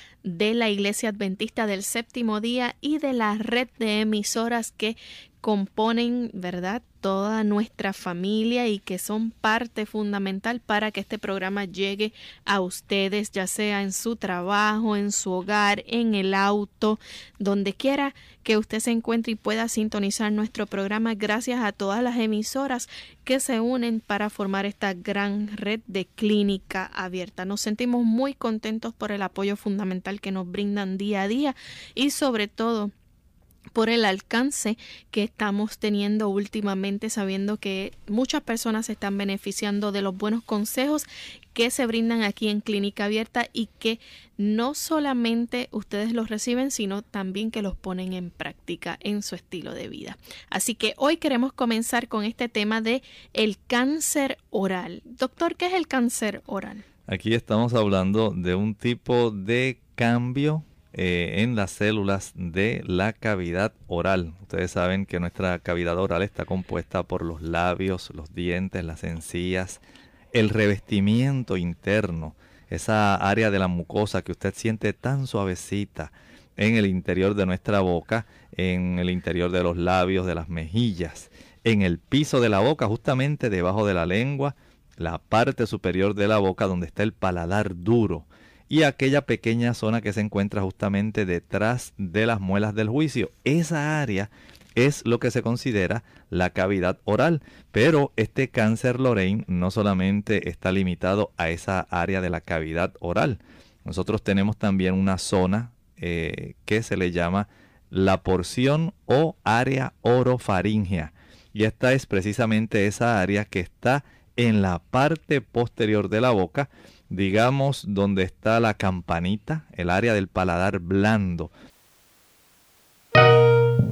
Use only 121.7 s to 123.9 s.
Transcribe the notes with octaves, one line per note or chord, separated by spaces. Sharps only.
B2 A#4 D#5 F#5